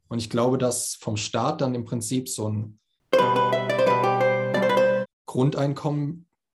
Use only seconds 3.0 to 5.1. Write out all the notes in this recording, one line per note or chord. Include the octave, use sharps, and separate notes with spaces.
C5
B2 G3 B4
B4
E5
D5
C5
B2 G3 B4
G4
C5
B2 G3 D5
C5
B4
C5